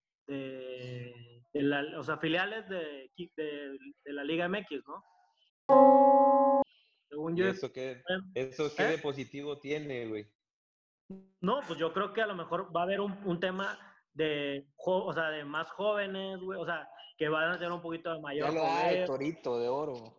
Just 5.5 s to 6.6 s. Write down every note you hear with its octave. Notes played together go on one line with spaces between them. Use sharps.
C4 C#4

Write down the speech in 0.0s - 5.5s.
de- de la- o sea, filiales de, de la Liga MX, ¿no?